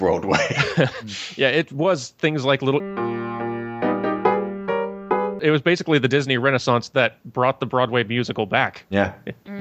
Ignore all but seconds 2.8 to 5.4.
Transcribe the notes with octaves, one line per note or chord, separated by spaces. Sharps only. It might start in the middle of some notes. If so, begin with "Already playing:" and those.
Already playing: G3
A#2
A#2
G3 B3 D#4
D#4 G4
G3 G#4 B4
G3 A#4 C#5
G3 G#4 B4